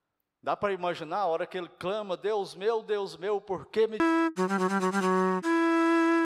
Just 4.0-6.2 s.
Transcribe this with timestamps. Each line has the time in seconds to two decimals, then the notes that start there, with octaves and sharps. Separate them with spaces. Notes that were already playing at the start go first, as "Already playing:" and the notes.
Already playing: E4
4.37 F#3
4.49 G3
4.59 F#3
4.69 G3
4.81 F#3
4.92 G3
5.02 F#3
5.43 E4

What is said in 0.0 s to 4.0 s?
Dá para imaginar a hora que ele clama: Deus meu, Deus meu, por que me